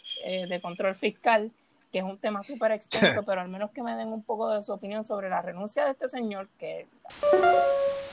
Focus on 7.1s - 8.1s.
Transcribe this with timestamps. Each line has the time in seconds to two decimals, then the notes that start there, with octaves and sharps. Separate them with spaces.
7.23 D5
7.33 F#4
7.43 F5
7.53 C#5